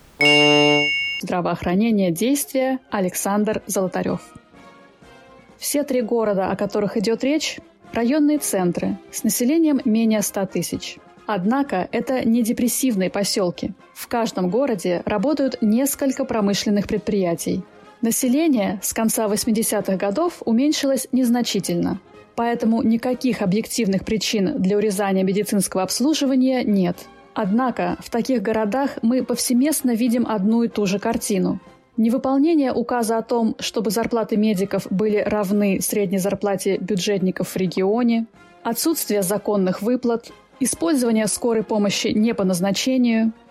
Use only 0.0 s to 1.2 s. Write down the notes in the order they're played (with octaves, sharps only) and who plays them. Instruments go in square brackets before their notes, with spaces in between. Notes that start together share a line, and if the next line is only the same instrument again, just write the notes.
[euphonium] D3 [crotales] C#7 F7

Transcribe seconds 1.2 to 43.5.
здравоохранения «Действия» Александр Золотарев. Все три города, о которых идет речь, районные центры с населением менее 100 тысяч. Однако это не депрессивные поселки. В каждом городе работают несколько промышленных предприятий– Население с конца 80-х годов уменьшилось незначительно, поэтому никаких объективных причин для урезания медицинского обслуживания нет. Однако в таких городах мы повсеместно видим одну и ту же картину. Невыполнение указа о том, чтобы зарплаты медиков были равны средней зарплате бюджетников в регионе, отсутствие законных выплат, использование скорой помощи не по назначению,